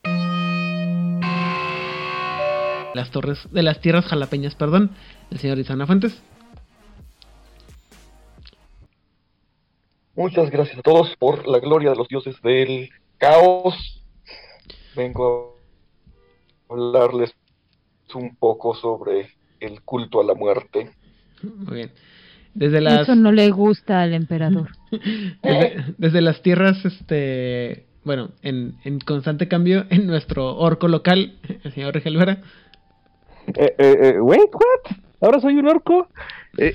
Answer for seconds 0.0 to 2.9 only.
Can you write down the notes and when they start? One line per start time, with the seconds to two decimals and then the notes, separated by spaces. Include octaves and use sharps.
0.05 F3 D#5
1.22 F#4 C5
2.38 D5